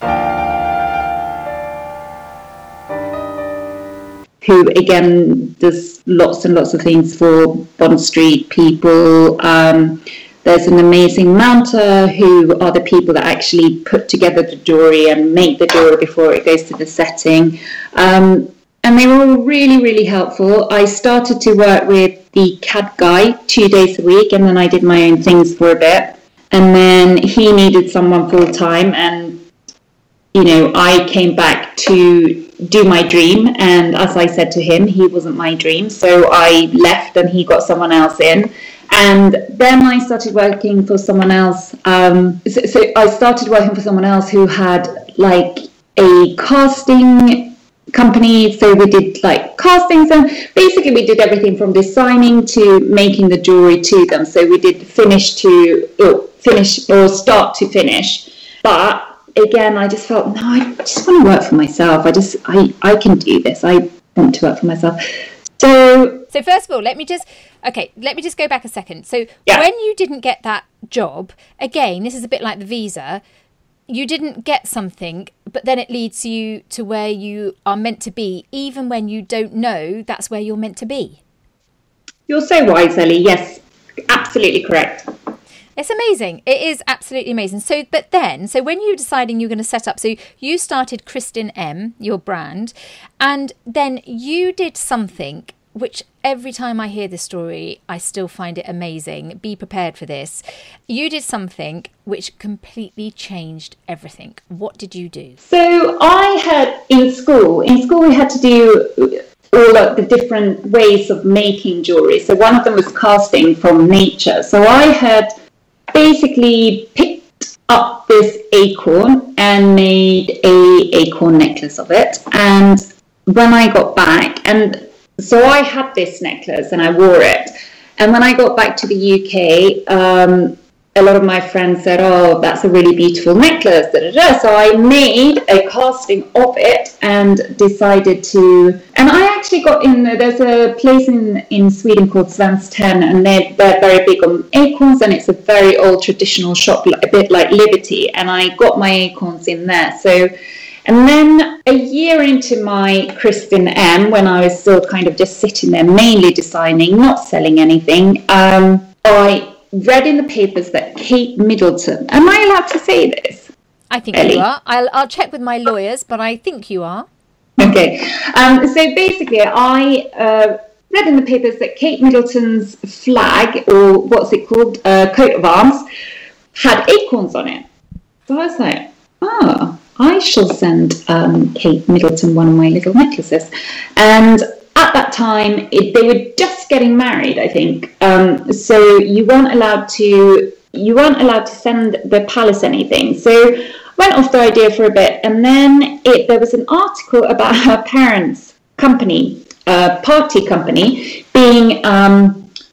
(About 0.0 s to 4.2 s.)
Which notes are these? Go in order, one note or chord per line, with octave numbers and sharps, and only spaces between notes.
D#2 D3 F3 A#3 D4 F5
G5
F5
G5
F5
G5
F5
G5
F5
G5
F5
G5
F5
G5
F5
D5
G2 D#3 G3 D5
D#5
D5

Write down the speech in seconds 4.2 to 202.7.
who, again, does lots and lots of things for Bond Street people. Um, there's an amazing mounter who are the people that actually put together the jewelry and make the jewelry before it goes to the setting. Um, and they were all really, really helpful. I started to work with the CAD guy two days a week, and then I did my own things for a bit. And then he needed someone full time, and you know, I came back to do my dream. And as I said to him, he wasn't my dream, so I left, and he got someone else in. And then I started working for someone else. Um, so, so I started working for someone else who had like a casting company. So we did like castings and basically we did everything from designing to making the jewelry to them. So we did finish to or finish or start to finish. But again, I just felt no, I just want to work for myself. I just I I can do this. I want to work for myself. So so first of all, let me just okay, let me just go back a second. So yeah. when you didn't get that job, again, this is a bit like the visa you didn't get something, but then it leads you to where you are meant to be, even when you don't know that's where you're meant to be. You're so wise, Ellie. Yes, absolutely correct. It's amazing. It is absolutely amazing. So, but then, so when you were deciding you're going to set up, so you started Kristin M, your brand, and then you did something which every time I hear this story, I still find it amazing. Be prepared for this. You did something which completely changed everything. What did you do? So I had in school, in school we had to do all of the different ways of making jewelry. So one of them was casting from nature. So I had basically picked up this acorn and made a acorn necklace of it. And when I got back, and so I had this necklace and I wore it. And when I got back to the UK, um, a lot of my friends said, "Oh, that's a really beautiful necklace." Da, da, da. So I made a casting of it and decided to. And I actually got in. There's a place in in Sweden called Svenskt and they're they're very big on acorns, and it's a very old traditional shop, a bit like Liberty. And I got my acorns in there. So and then a year into my Kristin M, when I was still kind of just sitting there, mainly designing, not selling anything, um, I read in the papers that Kate Middleton, am I allowed to say this? I think Ellie? you are. I'll, I'll check with my lawyers, but I think you are. Okay. Um, so basically, I uh, read in the papers that Kate Middleton's flag, or what's it called, uh, coat of arms, had acorns on it. So I was like, oh, I shall send um, Kate Middleton one of my little necklaces. And at that time, it, they were just getting married, I think. Um, so you weren't allowed to you weren't allowed to send the palace anything. So went off the idea for a bit, and then it, there was an article about her parents' company, uh, party company, being um,